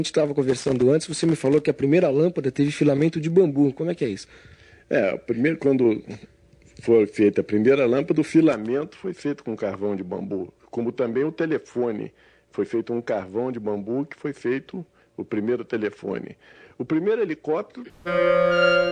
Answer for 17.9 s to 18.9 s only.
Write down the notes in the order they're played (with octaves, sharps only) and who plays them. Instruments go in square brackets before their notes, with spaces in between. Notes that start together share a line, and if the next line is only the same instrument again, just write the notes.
[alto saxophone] F3 [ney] C#5
[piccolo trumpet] F6